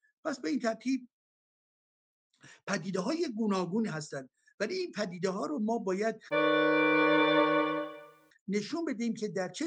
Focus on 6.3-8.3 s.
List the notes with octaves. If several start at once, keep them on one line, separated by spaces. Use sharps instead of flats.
D#3 B4 C#5 D5